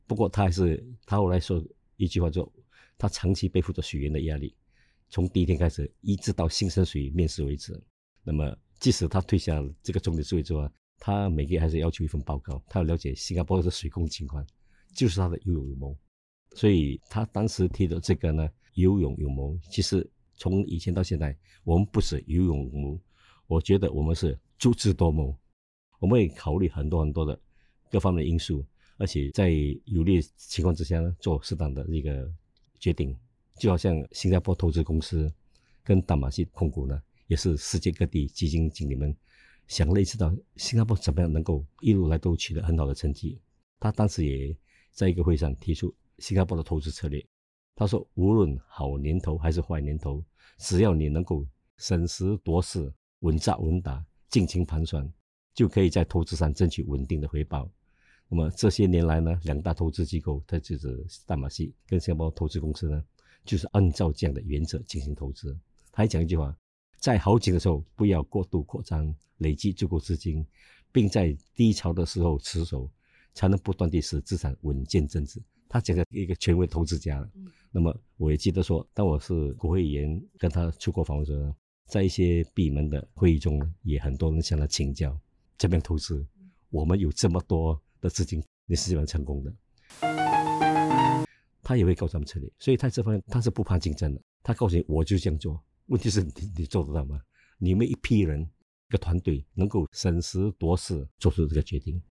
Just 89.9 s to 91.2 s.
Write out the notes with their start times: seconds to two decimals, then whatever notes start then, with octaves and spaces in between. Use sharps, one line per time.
90.02 D#3 F5
90.18 F#5
90.26 A5
90.32 D#3 G#5
90.46 A5
90.61 D#3 G5
90.75 G#5
90.90 C3 A5
90.98 A#5
91.04 A5